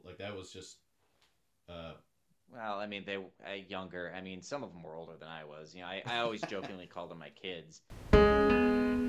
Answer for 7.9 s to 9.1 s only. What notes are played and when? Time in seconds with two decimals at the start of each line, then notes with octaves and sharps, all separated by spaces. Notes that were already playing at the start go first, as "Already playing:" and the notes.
8.13 G#3 C#4
8.50 B3